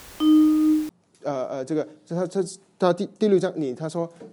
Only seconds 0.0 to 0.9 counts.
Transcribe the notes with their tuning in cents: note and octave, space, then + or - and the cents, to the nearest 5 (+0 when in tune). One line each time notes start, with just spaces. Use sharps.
D#4 -15